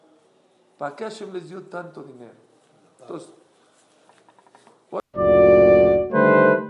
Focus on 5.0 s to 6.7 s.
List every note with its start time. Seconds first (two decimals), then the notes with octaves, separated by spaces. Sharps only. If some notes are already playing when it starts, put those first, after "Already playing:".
5.17 F#1 D2 A#2 F#4 D5
6.12 D3 D#3 G3 A3 B4 C5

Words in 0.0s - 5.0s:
¿Para qué Hashem les dio tanto dinero? Entonces, Voy